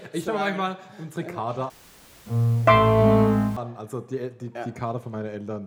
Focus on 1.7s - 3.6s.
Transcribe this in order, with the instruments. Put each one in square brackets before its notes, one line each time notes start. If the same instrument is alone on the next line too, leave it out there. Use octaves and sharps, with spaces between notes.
[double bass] A#2
[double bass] A1 [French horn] A3 [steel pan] E5 C6 D6
[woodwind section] G#3 C4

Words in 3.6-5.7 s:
an, also die, die, die Kader von meinen Eltern,